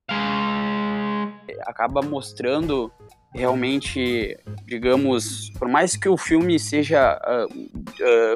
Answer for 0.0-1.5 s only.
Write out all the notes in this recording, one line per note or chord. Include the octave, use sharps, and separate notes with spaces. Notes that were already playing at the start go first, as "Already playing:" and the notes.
G#3 F5